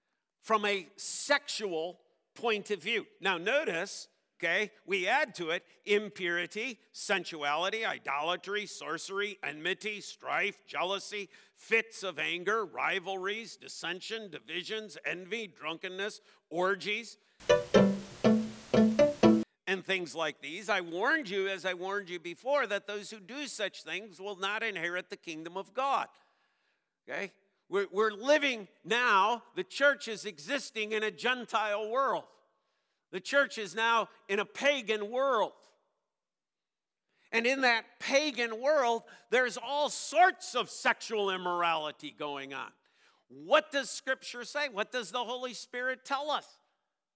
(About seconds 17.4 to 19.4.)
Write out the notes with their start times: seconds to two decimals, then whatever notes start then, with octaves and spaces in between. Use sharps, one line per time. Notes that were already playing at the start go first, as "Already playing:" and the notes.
17.50 B4 D5
17.74 B2 G3 A4 C5
18.25 B2 A3
18.74 B2 A3
18.99 D4
19.23 B2 A3 E4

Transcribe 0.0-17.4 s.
from a sexual point of view. Now, notice, okay, we add to it impurity, sensuality, idolatry, sorcery, enmity, strife, jealousy, fits of anger, rivalries, dissension, divisions, envy, drunkenness, orgies,